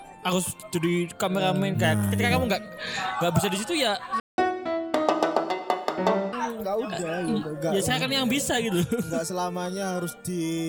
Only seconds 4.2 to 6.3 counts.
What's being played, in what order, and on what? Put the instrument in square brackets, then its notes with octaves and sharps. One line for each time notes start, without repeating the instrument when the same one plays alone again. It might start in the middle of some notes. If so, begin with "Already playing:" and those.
[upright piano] F#4
E4
[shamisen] D#3 [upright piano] D#4
[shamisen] E3
E3
E3
F#3
F#3
D#3
[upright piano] F#3
[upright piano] G3 [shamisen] A3